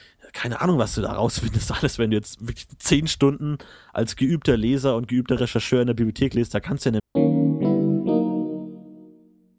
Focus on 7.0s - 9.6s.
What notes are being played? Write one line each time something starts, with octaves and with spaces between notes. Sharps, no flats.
D#3 F#3 A#3 C#4
D3 G3 B3 E4
F#3 A#3 D#4